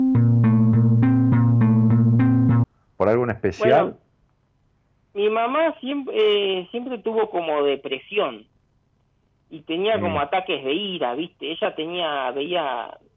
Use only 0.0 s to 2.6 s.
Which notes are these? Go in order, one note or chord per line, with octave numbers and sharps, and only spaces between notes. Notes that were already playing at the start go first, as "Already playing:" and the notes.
Already playing: C4
A#2
A3
A#2
C4
A#2
A3
A#2
C4
A#2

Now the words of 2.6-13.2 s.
¿Por algo en especial? Mi mamá siempre, eh, siempre tuvo como depresión y tenía como mm. ataques de ira, ¿viste? Ella tenía, veía,